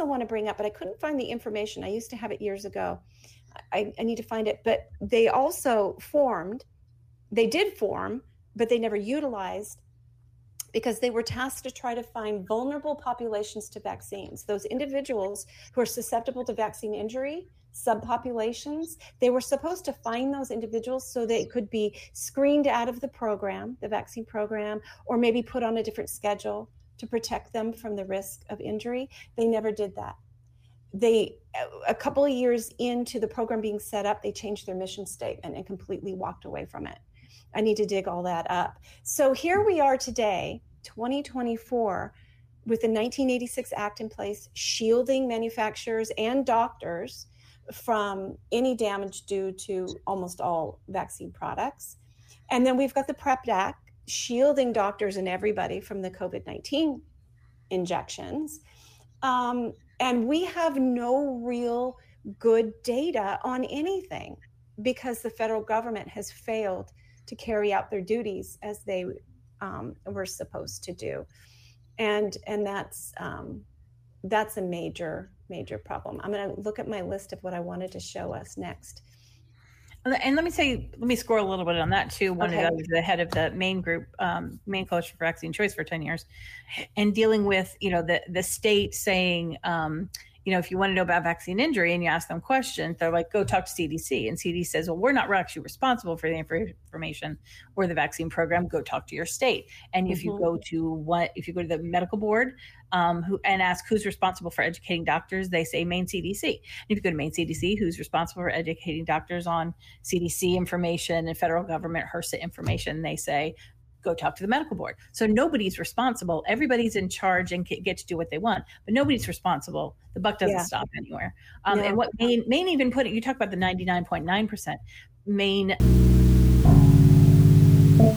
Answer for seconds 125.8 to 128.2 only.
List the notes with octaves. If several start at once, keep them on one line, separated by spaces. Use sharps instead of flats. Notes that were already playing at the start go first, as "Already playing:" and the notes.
Already playing: B1 A2 F#3
G#1 F#2 C#3
A3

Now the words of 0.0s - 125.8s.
want to bring up, but I couldn't find the information. I used to have it years ago. I, I need to find it. But they also formed, they did form, but they never utilized because they were tasked to try to find vulnerable populations to vaccines, those individuals who are susceptible to vaccine injury subpopulations. They were supposed to find those individuals so they could be screened out of the program, the vaccine program, or maybe put on a different schedule to protect them from the risk of injury. They never did that. They, a couple of years into the program being set up, they changed their mission statement and completely walked away from it. I need to dig all that up. So here we are today, 2024, with the 1986 Act in place, shielding manufacturers and doctors from any damage due to almost all vaccine products. And then we've got the PrEP Act shielding doctors and everybody from the COVID 19 injections. Um, and we have no real good data on anything because the federal government has failed to carry out their duties as they um, were supposed to do. And, and that's, um, that's a major major problem. I'm going to look at my list of what I wanted to show us next. And let me say, let me score a little bit on that too. One okay. of the, the head of the main group, um, Maine Coalition for Vaccine Choice for 10 years, and dealing with, you know, the, the state saying, um, you know, if you want to know about vaccine injury and you ask them questions, they're like, go talk to CDC. And CDC says, well, we're not actually responsible for the information or the vaccine program. Go talk to your state. And mm-hmm. if you mm-hmm. go to what, if you go to the medical board um, who and ask who's responsible for educating doctors, they say Maine CDC. And if you go to Maine CDC, who's responsible for educating doctors on CDC information and federal government HRSA information, they say go talk to the medical board. So nobody's responsible. Everybody's in charge and get to do what they want, but nobody's responsible. The buck doesn't yeah. stop anywhere. Um, And what Maine, Maine even put it, you talk about the 99.9%. Maine,